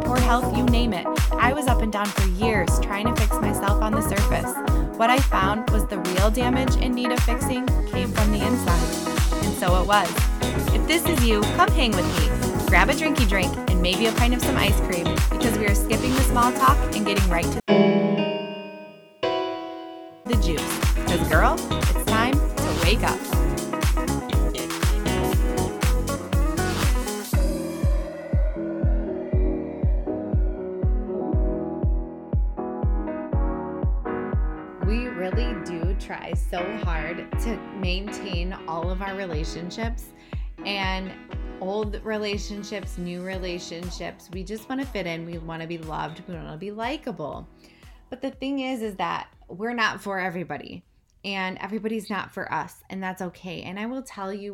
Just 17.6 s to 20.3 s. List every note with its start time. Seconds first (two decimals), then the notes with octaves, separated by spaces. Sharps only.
17.68 E3 G3 G#3 E4 F#4
18.18 D#4
19.23 E4 F#4 B4 C5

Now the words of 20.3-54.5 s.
the juice. Because, girl, it's time to wake up. Try so hard to maintain all of our relationships and old relationships, new relationships. We just want to fit in. We want to be loved. We want to be likable. But the thing is, is that we're not for everybody and everybody's not for us. And that's okay. And I will tell you